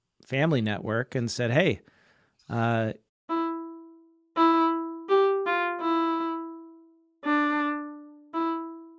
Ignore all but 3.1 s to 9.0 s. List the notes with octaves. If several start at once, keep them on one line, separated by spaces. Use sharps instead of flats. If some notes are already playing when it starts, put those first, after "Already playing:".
E4
E4
G4
F4
E4
D4
E4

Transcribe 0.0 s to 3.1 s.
family network and said, "Hey, uh,